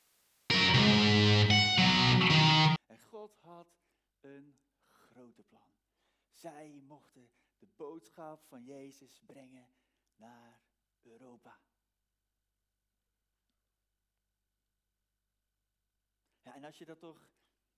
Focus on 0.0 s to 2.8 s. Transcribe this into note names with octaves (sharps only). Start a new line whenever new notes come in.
F#3 A#4
C2 G#2
F#5
B1 F#3
D#3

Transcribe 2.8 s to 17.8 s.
En God had een grote plan. Zij mochten de boodschap van Jezus brengen naar Europa. Ja, en als je dat toch